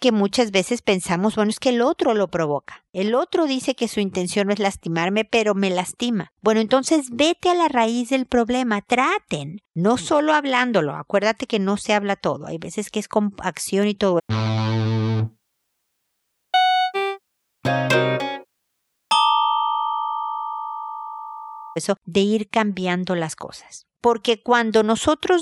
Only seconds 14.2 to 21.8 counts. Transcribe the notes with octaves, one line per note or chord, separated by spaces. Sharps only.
A2
F#5
G4
C3 C#4 D#4 C5 C#5 F5
G3 D#4 F#4 A#4 C5 C#5
C#4
A5 A#5 D6 D#6 G7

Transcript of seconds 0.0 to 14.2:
que muchas veces pensamos, bueno, es que el otro lo provoca. El otro dice que su intención no es lastimarme, pero me lastima. Bueno, entonces vete a la raíz del problema, traten, no solo hablándolo, acuérdate que no se habla todo, hay veces que es con acción y todo